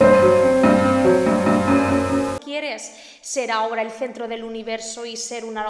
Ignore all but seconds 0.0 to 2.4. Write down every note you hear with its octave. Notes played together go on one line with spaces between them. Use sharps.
G2 C5
F#3
C4
G2
C4
F#3
G2
G2
F#2
F#2
F#2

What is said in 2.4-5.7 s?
quieres ser ahora el centro del universo y ser una,